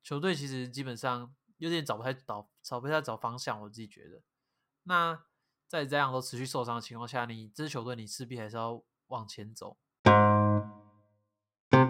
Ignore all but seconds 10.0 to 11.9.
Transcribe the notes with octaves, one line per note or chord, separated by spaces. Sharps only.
G#2
C3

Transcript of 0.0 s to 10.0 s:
球队其实基本上。有点找不太找找不太找方向，我自己觉得。那在这样都持续受伤的情况下，你这支球队你势必还是要往前走，